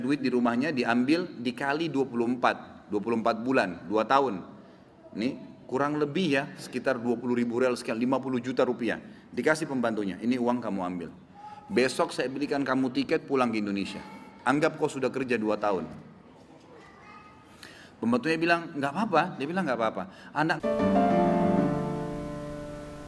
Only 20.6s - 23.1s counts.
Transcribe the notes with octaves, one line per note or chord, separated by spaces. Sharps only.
A3 D5
G2 D5
C4 F5
F3 D5
A3
G2
D3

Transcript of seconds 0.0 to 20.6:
duit di rumahnya diambil dikali 24 24 bulan 2 tahun ini kurang lebih ya sekitar 20 ribu real sekian 50 juta rupiah. Dikasih pembantunya ini uang kamu ambil. Besok saya belikan kamu tiket pulang ke Indonesia. Anggap kau sudah kerja 2 tahun. Pembantunya bilang nggak apa-apa. Dia bilang nggak apa-apa. Anak